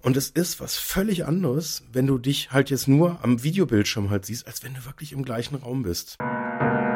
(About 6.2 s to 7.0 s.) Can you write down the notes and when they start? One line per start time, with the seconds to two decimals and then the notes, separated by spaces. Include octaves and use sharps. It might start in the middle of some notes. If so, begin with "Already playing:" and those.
Already playing: C#2 B2 A#3
6.60 C#2 B2 A#3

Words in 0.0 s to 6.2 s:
Und es ist was völlig anderes, wenn du dich halt jetzt nur am Videobildschirm halt siehst, als wenn du wirklich im gleichen Raum bist.